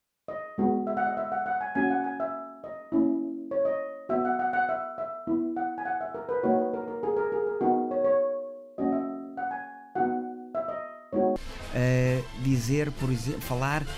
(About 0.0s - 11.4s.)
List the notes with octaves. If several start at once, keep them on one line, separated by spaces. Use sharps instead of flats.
D#5
G#3 B3 F#4
E5
F#5
D#5
E5
F#5
F#5
G#5
A#3 C#4 F#4 G#5
F#5
G#5
E5
D#5
A#3 C#4 E4
C#5
D#5
B3 F#4 E5
F#5
F#5
F#5
E5
E5
B3 E4
F#5
G#5
F#5
E5
A#4
B4
A#3 D#4 F#4 C#5
B4
A#4
A#4
G#4
A#4
G#4
A#4
B3 D#4 F#4
C#5
C#5
A#3 C#4 F#4 D#5
E5
F#5
G#5
B3 D#4 F#4 F#5
E5
D#5
G#3 B3 D#4 F#4 C#5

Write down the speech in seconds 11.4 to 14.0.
uh, dizer, por exemplo, falar